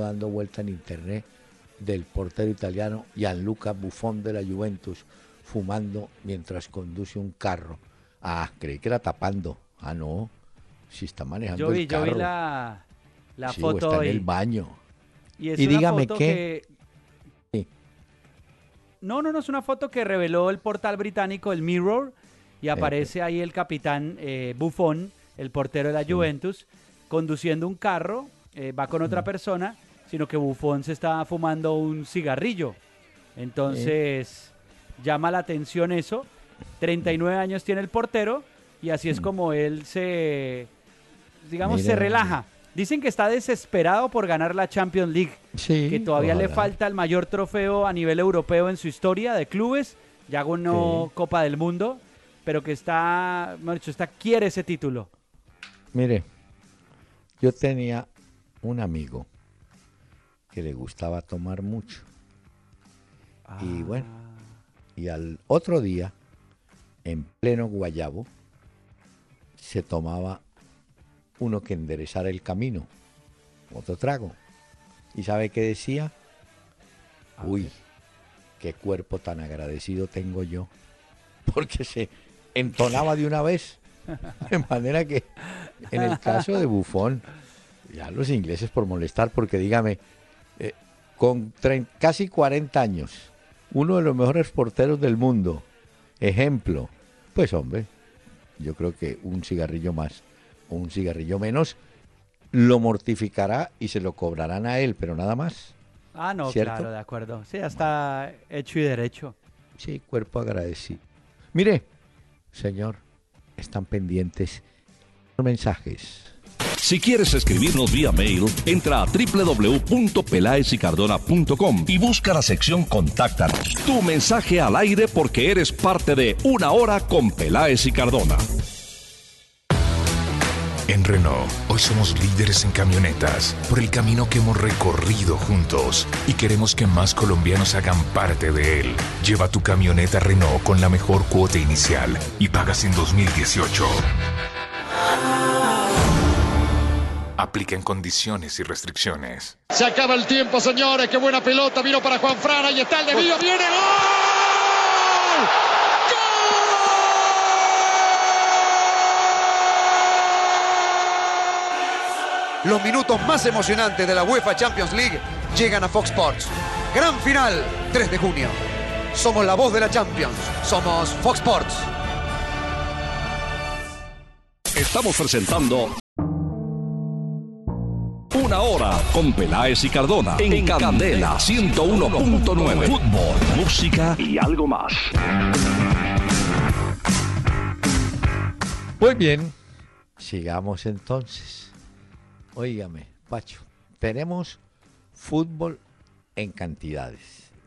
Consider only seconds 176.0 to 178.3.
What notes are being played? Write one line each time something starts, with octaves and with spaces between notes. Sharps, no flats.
E2 D#3 F3 D4
D#3 A3
A#1 A#2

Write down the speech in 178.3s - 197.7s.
Una Hora con Peláez y Cardona en, Candela 101.9. Fútbol, música y algo más. Muy bien, sigamos entonces. Óigame, Pacho, tenemos fútbol en cantidades